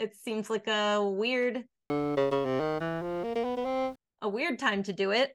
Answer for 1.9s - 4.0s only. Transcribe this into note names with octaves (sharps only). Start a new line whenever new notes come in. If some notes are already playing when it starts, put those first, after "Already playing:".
Already playing: D3
C#3
C#3
C3
D#3
E3
F3
A#3
A#3
B3
B3
C4